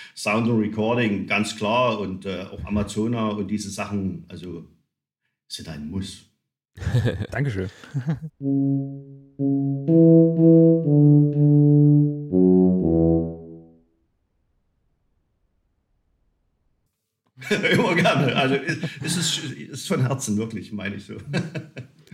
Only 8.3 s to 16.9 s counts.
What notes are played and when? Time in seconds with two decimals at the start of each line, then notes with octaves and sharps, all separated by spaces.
8.42 C#3
9.39 C#3
9.88 E3
10.37 E3
10.85 D3
11.34 D3
12.31 F#2
12.81 E2